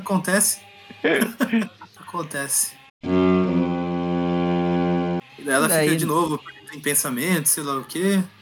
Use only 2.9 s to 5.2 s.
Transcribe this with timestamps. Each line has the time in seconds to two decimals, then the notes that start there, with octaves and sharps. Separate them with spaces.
3.05 F#2
3.50 F2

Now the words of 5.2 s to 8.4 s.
E daí ela Daí- fica de novo em pensamento, sei lá o quê.